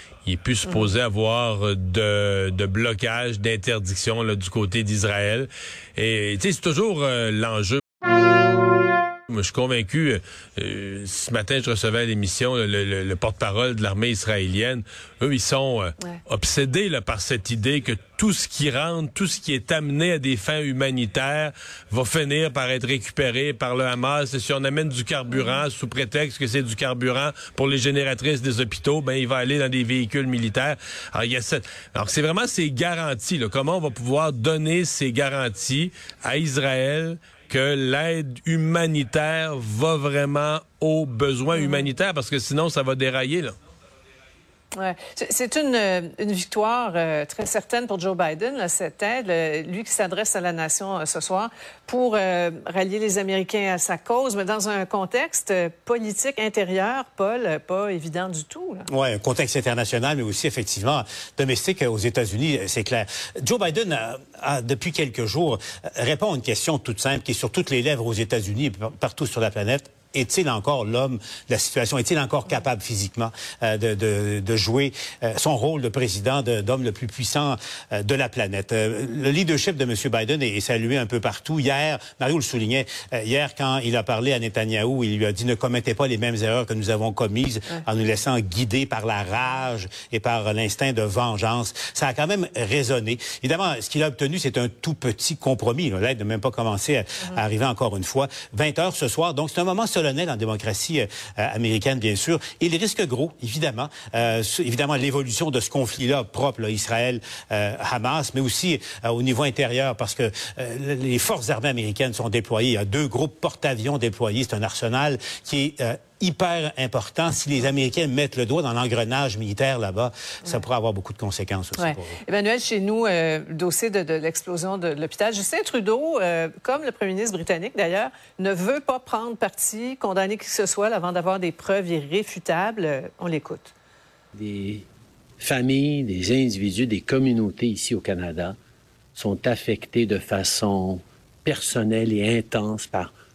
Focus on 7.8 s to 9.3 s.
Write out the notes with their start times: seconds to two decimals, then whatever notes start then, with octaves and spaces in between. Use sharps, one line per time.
8.04 A#2 F#3 F4
8.56 F4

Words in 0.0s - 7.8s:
il est plus supposé mm. avoir de, de blocage, d'interdiction du côté d'Israël. Et tu sais, c'est toujours euh, l'enjeu.